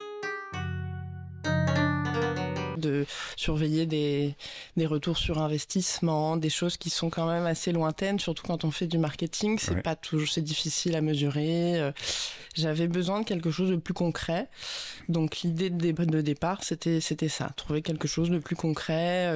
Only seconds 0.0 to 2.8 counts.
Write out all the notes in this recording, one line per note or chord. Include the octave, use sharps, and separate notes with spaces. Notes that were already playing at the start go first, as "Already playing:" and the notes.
Already playing: G#4
G4
F#2 C#3 F3 F#4
F#2 C#3 F3 D#4
C#4
D4
B3
A#3
B3
F#2 C#3 F3 F#3
G3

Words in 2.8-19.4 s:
de surveiller des, des retours sur investissement, des choses qui sont quand même assez lointaines, surtout quand on fait du marketing. C'est Ouais. pas toujours, c'est difficile à mesurer. Euh, J'avais besoin de quelque chose de plus concret. Donc l'idée de, dé- de départ, c'était c'était ça, trouver quelque chose de plus concret,